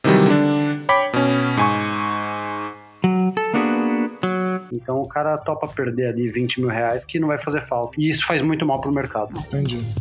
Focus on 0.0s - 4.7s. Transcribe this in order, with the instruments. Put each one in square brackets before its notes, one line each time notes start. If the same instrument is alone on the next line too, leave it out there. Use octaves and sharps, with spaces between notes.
[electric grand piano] C3 D#3 E3 F#3 G3
D3 D4
C#5 G5 B5 D6 B6
B2 C#4
G#2 G#5 C#6
[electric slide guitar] F#3
A4
A#3 B3 D4 F#4 G#4 B4
F#3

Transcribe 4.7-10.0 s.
Então o cara topa perder ali 20 mil reais que não vai fazer falta. E isso faz muito mal pro mercado. Entendi.